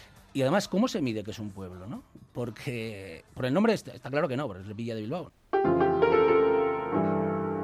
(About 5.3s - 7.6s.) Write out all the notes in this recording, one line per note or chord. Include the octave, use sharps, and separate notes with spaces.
G4
F2 C#3 E3 F4
G4
A#4
A4
A4
G2 E3 G3